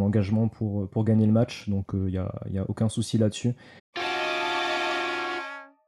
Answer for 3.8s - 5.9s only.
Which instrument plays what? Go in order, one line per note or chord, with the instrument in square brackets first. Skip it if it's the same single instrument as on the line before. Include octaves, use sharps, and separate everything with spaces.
[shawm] C#4 [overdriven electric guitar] F4 F#4 [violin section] D#5 A5 D6